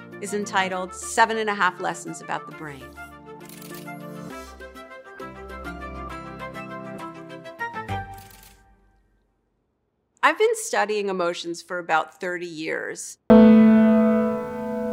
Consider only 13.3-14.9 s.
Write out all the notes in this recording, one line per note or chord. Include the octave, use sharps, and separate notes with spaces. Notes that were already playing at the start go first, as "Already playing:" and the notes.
Already playing: A3 B3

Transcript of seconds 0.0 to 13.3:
is entitled Seven and a Half Lessons About the Brain. I've been studying emotions for about 30 years.